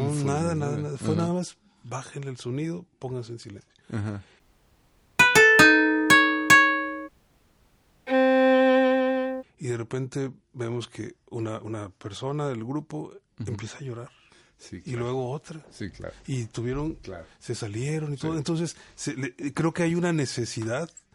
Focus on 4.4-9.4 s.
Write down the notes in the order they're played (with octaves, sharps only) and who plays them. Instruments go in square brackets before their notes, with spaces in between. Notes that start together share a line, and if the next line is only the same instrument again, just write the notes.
[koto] B4
A4
D#4
C#5
C#5
[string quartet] C4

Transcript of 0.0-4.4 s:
nada, nada, nada. Fue Ajá. nada más, bájenle el sonido, pónganse en silencio. Ajá.